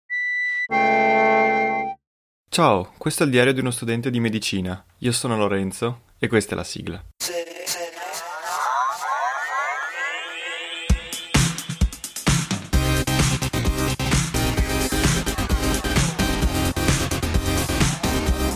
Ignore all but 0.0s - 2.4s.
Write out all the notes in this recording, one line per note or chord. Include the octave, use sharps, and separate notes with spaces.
B6
C#2 A3 G5 C7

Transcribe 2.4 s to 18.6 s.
Ciao, questo è il diario di uno studente di medicina. Io sono Lorenzo e questa è la sigla.